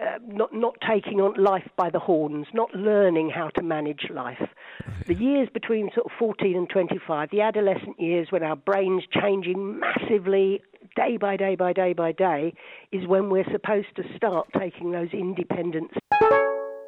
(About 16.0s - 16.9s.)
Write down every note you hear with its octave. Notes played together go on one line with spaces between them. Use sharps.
G#5
A4
C#5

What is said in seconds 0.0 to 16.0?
uh, not not taking on life by the horns, not learning how to manage life. The years between sort of 14 and 25, the adolescent years when our brains changing massively day by day by day by day, is when we're supposed to start taking those independent